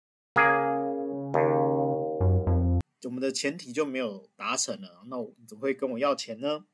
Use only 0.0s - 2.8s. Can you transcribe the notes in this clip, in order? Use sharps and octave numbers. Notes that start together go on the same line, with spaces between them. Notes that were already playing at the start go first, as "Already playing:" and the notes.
C#3 A#3 G#4
D#2
F#2
F2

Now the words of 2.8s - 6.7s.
我们的前提就没有达成了，那我怎么会跟我要钱呢？